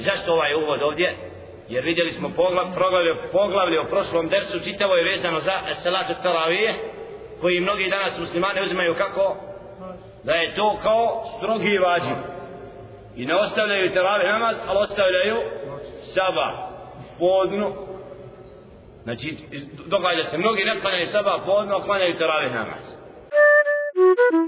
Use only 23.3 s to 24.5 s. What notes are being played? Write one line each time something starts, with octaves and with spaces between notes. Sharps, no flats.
D5
D5
F#4
B4
E4